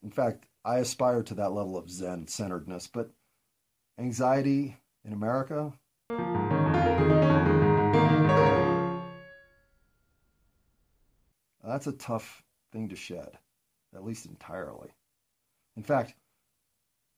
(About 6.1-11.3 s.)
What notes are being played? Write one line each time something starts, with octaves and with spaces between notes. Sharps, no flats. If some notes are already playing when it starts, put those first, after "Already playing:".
Already playing: A#3
F3
G#2
D#3 C#4
F2
F4
F2 A#4
D#3 G#4
D#3 D#4
C#4
F2
D#3 G#3
G#2
G#2
D#3 A#3
D#3 A#3
G#2 C#5
C#2 A#4
C#5
F3